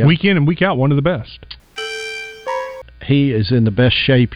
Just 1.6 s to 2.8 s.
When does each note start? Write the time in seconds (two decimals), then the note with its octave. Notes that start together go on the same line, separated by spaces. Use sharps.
1.78 A4 G5
2.47 C5 C#5 A#5 B5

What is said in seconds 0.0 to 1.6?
week in and week out one of the best.